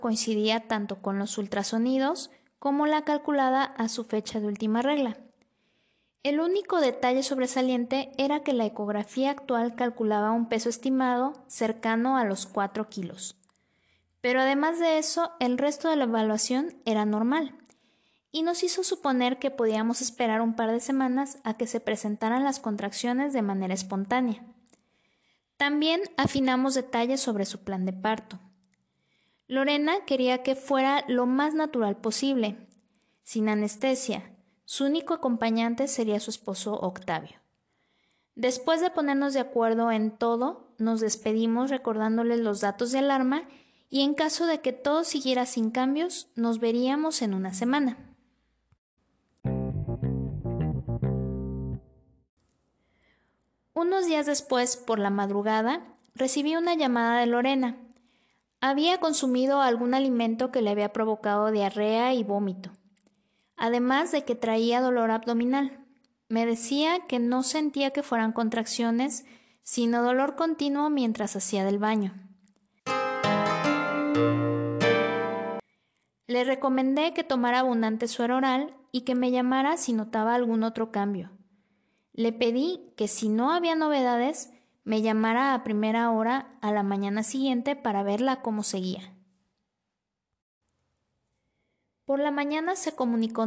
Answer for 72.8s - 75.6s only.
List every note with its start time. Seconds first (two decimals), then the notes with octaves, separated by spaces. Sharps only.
72.86 C4 G#4 C5
73.23 E3 G#3 C4 E4
73.46 A4 D#5
73.64 D4 F5
74.15 A#2
74.81 G3 A3 A#3 E4 D5 G5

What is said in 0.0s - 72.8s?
coincidía tanto con los ultrasonidos como la calculada a su fecha de última regla. El único detalle sobresaliente era que la ecografía actual calculaba un peso estimado cercano a los 4 kilos. Pero además de eso, el resto de la evaluación era normal y nos hizo suponer que podíamos esperar un par de semanas a que se presentaran las contracciones de manera espontánea. También afinamos detalles sobre su plan de parto. Lorena quería que fuera lo más natural posible, sin anestesia. Su único acompañante sería su esposo Octavio. Después de ponernos de acuerdo en todo, nos despedimos recordándoles los datos de alarma y en caso de que todo siguiera sin cambios, nos veríamos en una semana. Unos días después, por la madrugada, recibí una llamada de Lorena. Había consumido algún alimento que le había provocado diarrea y vómito, además de que traía dolor abdominal. Me decía que no sentía que fueran contracciones, sino dolor continuo mientras hacía del baño.